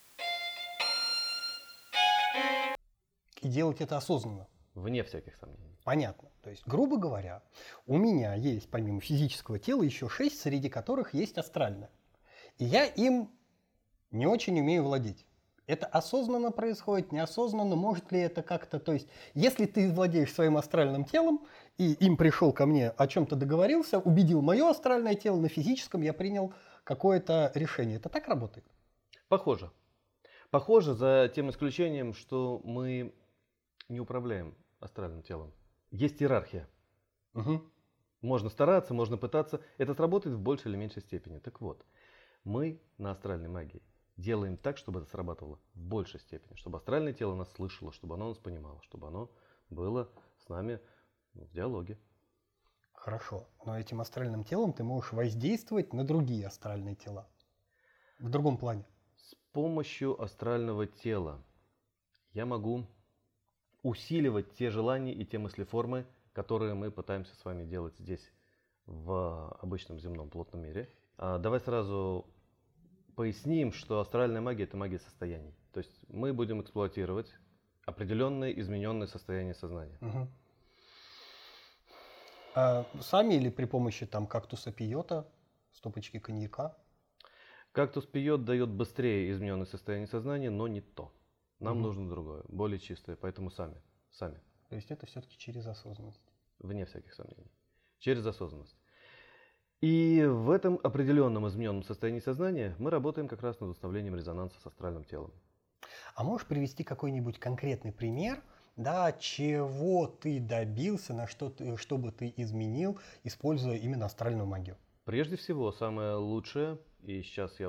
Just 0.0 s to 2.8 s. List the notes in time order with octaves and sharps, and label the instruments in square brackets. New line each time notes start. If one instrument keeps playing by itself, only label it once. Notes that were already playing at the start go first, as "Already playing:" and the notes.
[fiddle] F5
F6
F#5 G#5
C4 C#4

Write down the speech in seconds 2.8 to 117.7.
И делать это осознанно. вне всяких сомнений. Понятно. То есть, грубо говоря, у меня есть помимо физического тела еще шесть, среди которых есть астральное. И я им не очень умею владеть. Это осознанно происходит, неосознанно, может ли это как-то, то есть, если ты владеешь своим астральным телом, и им пришел ко мне, о чем-то договорился, убедил мое астральное тело, на физическом я принял какое-то решение. Это так работает? Похоже. Похоже за тем исключением, что мы не управляем астральным телом. Есть иерархия. Угу. Можно стараться, можно пытаться. Это сработает в большей или меньшей степени. Так вот, мы на астральной магии делаем так, чтобы это срабатывало в большей степени. Чтобы астральное тело нас слышало, чтобы оно нас понимало, чтобы оно было с нами ну, в диалоге. Хорошо. Но этим астральным телом ты можешь воздействовать на другие астральные тела. В другом плане. С помощью астрального тела я могу усиливать те желания и те мыслеформы, которые мы пытаемся с вами делать здесь, в обычном земном плотном мире. А, Давай сразу поясним, что астральная магия– это магия состояний. То есть мы будем эксплуатировать определенные измененные состояния сознания. Мгм. А сами или при помощи там кактуса пиота, стопочки коньяка? Кактус пьет, дает быстрее измененное состояние сознания, но не то. Нам Мгм. нужно другое, более чистое, поэтому сами, сами. То есть это все-таки через осознанность. вне всяких сомнений, через осознанность. И в этом определенном измененном состоянии сознания мы работаем как раз над установлением резонанса с астральным телом. А можешь привести какой-нибудь конкретный пример, да, чего ты добился, на что ты, что бы ты изменил, используя именно астральную магию? Прежде всего, самое лучшее, и сейчас я